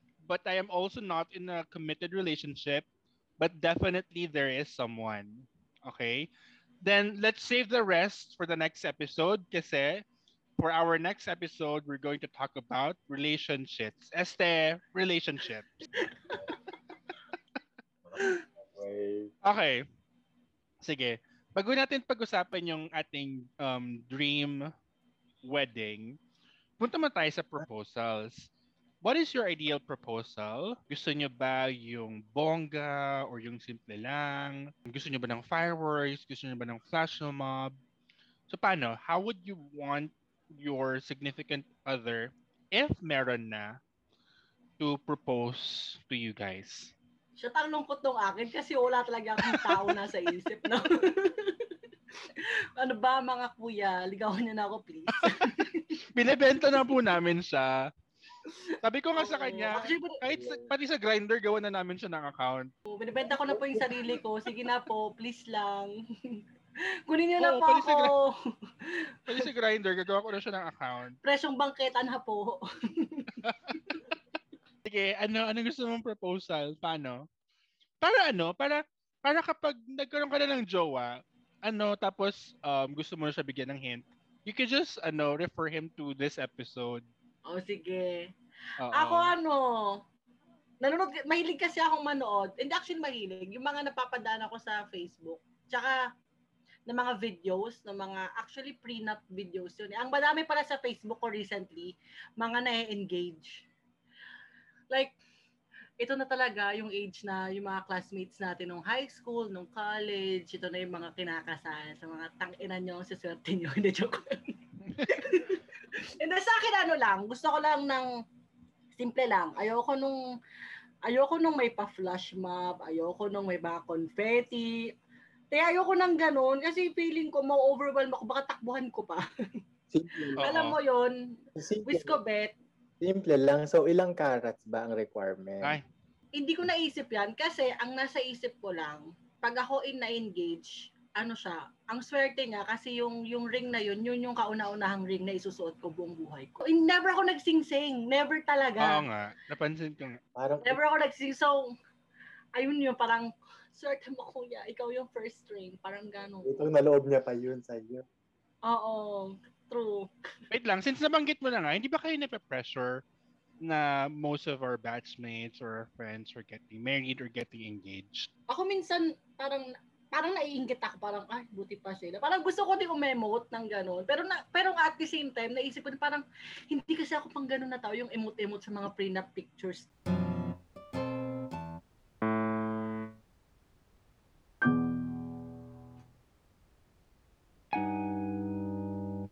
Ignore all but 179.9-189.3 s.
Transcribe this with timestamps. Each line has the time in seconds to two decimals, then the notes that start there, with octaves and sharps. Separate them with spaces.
180.06 F#2 B2 E3 F3
180.76 D5
180.93 B2 C4 A4 C5
181.51 E2 A5
182.22 A2
184.62 E2 B2 D6 G6
187.73 G2 D#4 F#5 G#5